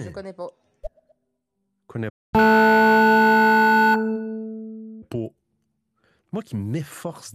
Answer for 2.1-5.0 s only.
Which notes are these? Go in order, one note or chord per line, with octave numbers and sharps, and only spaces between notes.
A3 A5 F#6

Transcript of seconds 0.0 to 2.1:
je connais pas. connais